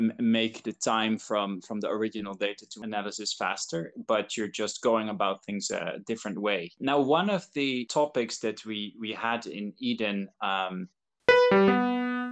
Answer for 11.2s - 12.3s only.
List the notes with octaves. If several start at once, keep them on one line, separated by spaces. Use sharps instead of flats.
B4
G3
B3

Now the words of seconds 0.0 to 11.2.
make the time from, from the original data to analysis faster, but you're just going about things a different way. Now, one of the topics that we, we had in EHDEN, um,